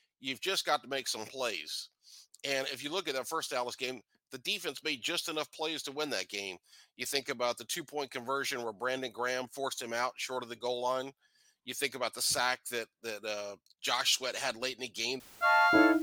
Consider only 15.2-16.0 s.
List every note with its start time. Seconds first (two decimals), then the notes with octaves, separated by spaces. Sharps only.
15.42 D#5 F5 A5 C#6
15.73 D#4 E4 A4 C#5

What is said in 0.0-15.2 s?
You've just got to make some plays. And if you look at that first Dallas game, the defense made just enough plays to win that game. You think about the two point conversion where Brandon Graham forced him out short of the goal line. You think about the sack that that uh, Josh Sweat had late in the game